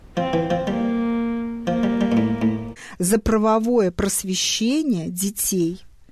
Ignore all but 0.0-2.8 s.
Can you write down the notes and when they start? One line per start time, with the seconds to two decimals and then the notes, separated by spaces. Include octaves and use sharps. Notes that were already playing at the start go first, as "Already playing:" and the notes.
0.17 F3 C4
0.33 E3
0.50 F3
0.67 G3 A#3
1.67 F3 A#3
1.83 G3
2.01 G3
2.12 A#2
2.17 A2
2.42 A2